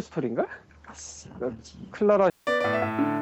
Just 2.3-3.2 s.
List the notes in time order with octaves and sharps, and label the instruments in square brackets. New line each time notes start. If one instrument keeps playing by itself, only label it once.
[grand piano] B3 D5
A2 D5
E5
A2
D3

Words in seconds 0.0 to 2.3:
스토리인가 아싸. 클라라